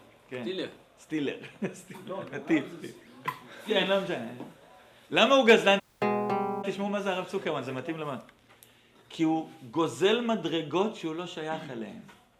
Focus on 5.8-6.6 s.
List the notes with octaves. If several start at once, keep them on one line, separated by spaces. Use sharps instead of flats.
B2 G#3
G3